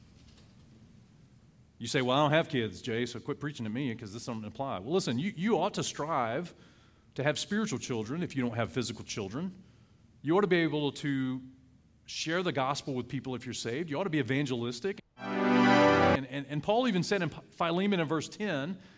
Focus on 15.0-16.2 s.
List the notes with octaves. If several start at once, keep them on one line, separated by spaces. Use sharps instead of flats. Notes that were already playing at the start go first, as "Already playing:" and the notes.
B2 G3 B3 D4 E5 G5
G5 B5
F#2 E3 G3 C#4